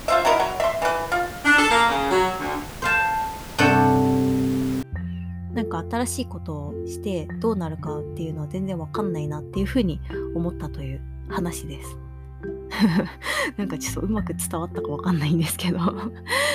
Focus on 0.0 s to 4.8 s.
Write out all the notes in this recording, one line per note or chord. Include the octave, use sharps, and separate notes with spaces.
F4 C5 E5
F#3 D#4 E4 A#4
F#3
E5 C6
E3 B4
F4
D4
A4
A#3
C#3
F#3
D2
C5 F5 A5
G2 C3 A4 C#5 F#5 A5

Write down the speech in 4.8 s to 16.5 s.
なんか新しいことをしてどうなるかっていうのは全然わかんないなっていうふうに思ったという話です。なんかちょっとうまく伝わったかわかんないんですけど